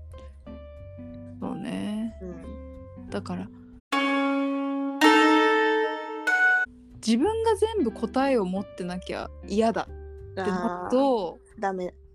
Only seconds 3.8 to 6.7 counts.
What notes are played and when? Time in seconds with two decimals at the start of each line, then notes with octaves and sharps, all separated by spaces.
3.92 C#4
5.01 D#4 A4
6.27 F#5